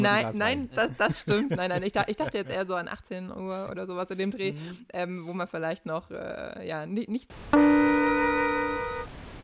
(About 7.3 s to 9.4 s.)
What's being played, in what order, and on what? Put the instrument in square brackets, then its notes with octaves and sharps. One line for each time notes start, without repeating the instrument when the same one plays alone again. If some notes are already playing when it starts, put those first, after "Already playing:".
[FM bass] D4 [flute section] A#4 B4 D#6